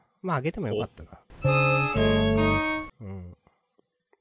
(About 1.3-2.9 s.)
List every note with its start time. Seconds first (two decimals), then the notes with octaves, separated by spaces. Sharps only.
1.44 C#3 D4 G#4 C5 D#6 E6
1.95 G1 F3 G#3 A3 C#5 G#6
2.38 D#4 C#6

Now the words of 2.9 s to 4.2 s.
うん。